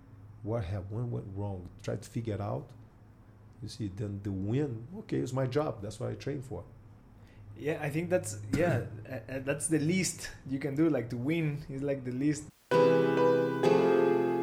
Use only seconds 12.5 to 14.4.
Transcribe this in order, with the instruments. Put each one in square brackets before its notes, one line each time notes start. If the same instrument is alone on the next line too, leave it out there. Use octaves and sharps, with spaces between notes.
[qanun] C3 E3 G#3 C#4 [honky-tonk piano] B4
[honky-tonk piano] B4
[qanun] C3 F3 A3 [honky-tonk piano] G#4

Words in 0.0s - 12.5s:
what happened, when went wrong. Try to figure it out. You see, then the win. Okay, it's my job. That's what I trained for. Yeah, I think that's yeah, that's the least you can do. Like to win is like the least